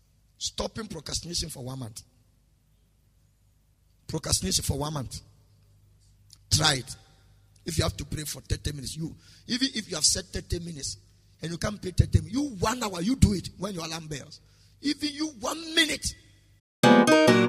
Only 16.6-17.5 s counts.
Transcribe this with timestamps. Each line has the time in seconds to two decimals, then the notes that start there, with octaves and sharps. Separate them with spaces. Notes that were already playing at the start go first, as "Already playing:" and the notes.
16.83 F3 G3 G#3 A#3 B3
17.07 D#4 A#4
17.27 A#2 F#3 A#3 D4 A#4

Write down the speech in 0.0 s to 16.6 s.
Stopping procrastination for one month. Procrastination for one month. Try it. If you have to pray for 30 minutes, you even if you have set 30 minutes and you can't pray 30 minutes, you one hour, you do it when your alarm bells. Even you one minute,